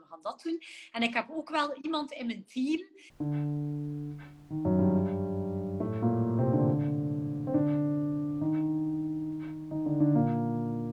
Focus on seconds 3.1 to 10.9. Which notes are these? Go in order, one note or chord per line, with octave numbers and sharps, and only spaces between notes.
D3
D#3
F#2 F#3
G2 G3
A2 A3
A#2 A#3
C3 C4
D3 D4
C4
D3 D4
D#3 D#4
D#3 D#4
D3 D4
D3 D4
A#2 A#3